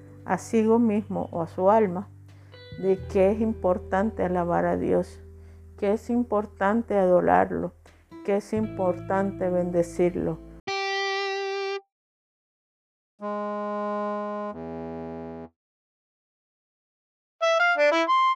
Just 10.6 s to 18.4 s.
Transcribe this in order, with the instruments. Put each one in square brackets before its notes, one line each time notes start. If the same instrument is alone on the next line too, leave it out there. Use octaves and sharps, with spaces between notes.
[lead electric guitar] G4
[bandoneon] G#3
E2
[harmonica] E5
F5
D4
E4
C6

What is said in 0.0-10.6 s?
a sí mismo o a su alma de que es importante alabar a Dios, que es importante adorarlo, que es importante bendecirlo.